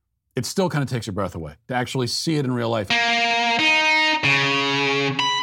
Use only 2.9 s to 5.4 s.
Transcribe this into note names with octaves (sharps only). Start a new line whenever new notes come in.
A#3
D#4
C#3
B5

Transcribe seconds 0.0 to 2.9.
it still kind of takes your breath away to actually see it in real life